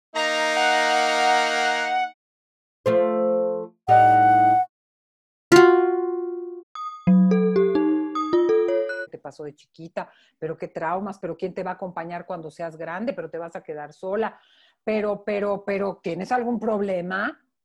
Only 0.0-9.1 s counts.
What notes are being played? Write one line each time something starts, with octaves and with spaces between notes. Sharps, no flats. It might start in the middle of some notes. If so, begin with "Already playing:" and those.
A#3 D#4 A#5
F#5
F3 A3 C5
A2 G3 D#4 F#5
F4 F#4
D#6
F#3
A4
G4
D#4
D#6
F4
A4
C#5
F#6